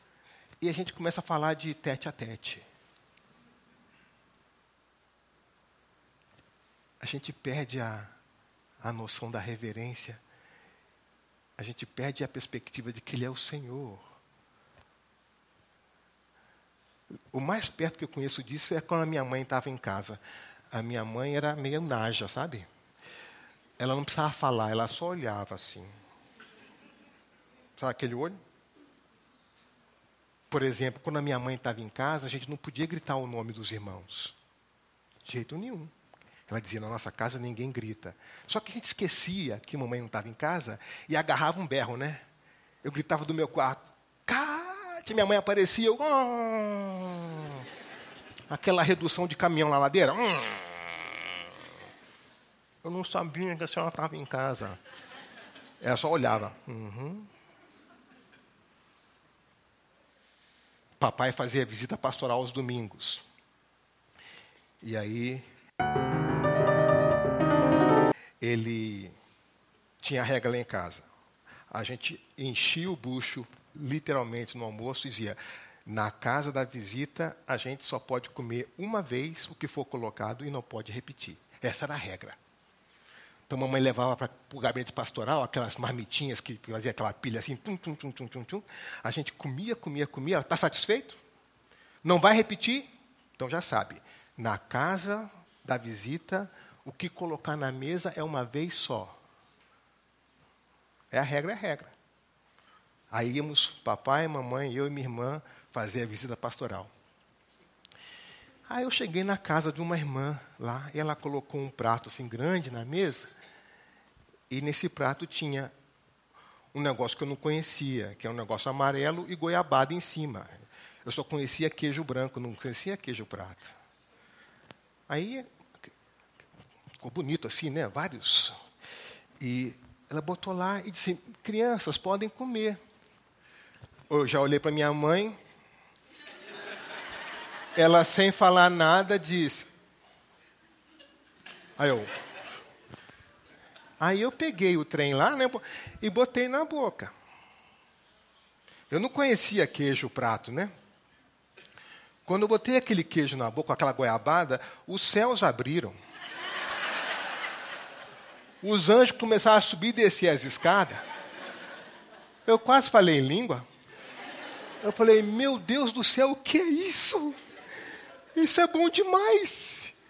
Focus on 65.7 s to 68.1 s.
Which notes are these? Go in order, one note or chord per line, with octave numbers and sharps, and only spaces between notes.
D2 F#5
C3
D#3
D2
D2 D5
D#5
C3
D5
D#3 D#5
D2 D5
D#5
D2 D5
C3
D#3 D#4
D4
D2
C4
D2 D#4
F#4
C3 A4
G4